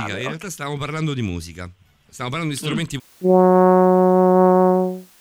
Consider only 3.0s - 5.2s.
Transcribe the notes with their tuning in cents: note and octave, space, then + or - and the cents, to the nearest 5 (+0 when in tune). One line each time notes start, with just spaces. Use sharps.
F#3 -10